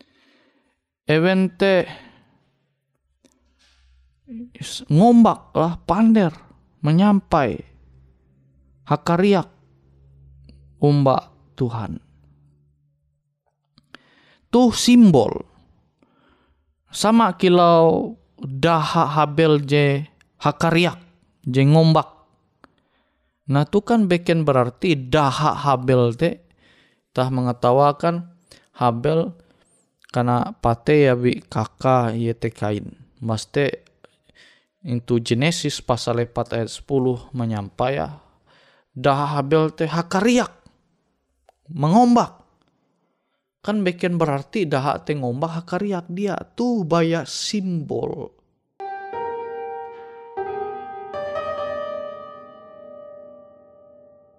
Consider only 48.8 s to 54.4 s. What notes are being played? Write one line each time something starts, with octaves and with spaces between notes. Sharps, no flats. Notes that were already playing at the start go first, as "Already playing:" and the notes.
Already playing: G4
A#4
G4
G#4
D5
D#5
D5